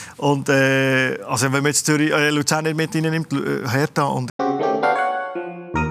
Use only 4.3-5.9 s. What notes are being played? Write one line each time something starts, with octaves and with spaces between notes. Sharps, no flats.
C#3 C4 F#4 G4
D#3 A3 C#4 G4
B3 D4 F#4 F5 G5
C#5 F#5
F3
D#2 A#4 D#6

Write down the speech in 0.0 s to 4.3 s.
Und äh, also wenn man jetzt Zürich, äh, Luzern nicht mit nimmt, äh, Hertha und